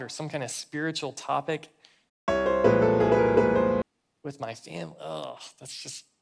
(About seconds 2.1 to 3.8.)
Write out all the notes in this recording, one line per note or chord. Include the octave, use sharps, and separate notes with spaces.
C2 C#5
C5
A#2 F3 G#3 B4
A4
C2 G#4
B4
A#4
A#2 F3 G#3 B4
C5